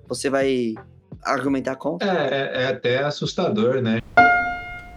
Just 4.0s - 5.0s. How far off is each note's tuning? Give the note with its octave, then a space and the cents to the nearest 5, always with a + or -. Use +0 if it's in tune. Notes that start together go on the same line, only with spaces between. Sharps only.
F5 +25